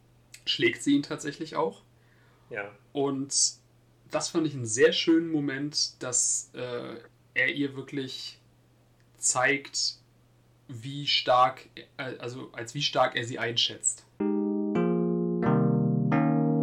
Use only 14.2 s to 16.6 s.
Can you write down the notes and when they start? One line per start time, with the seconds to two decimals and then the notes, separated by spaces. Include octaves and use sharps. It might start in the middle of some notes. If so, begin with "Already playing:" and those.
Already playing: G#3 D#4 G4
14.75 F3 A#3 F4 G#4
15.43 C3 D#3 G3 A#3
16.12 D#3 A#3 C#4